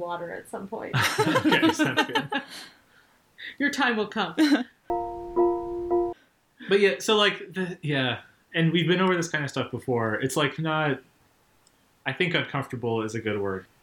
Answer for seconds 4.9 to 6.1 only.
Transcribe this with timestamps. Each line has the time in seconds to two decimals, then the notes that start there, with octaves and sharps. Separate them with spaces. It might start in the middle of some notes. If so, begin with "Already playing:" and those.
Already playing: F4 A#4 F5 A#5
5.36 F4 A#4 F5 A#5
5.91 F4 A#4 F5 A#5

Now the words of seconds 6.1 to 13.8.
But yeah, so like the yeah, and we've been over this kind of stuff before. It's like not. I think uncomfortable is a good word.